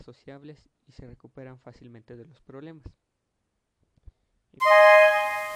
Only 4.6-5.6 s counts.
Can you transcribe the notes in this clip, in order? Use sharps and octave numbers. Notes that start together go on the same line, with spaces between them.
D#5 G#5 C6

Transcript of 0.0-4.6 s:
sociables y se recuperan fácilmente de los problemas. Y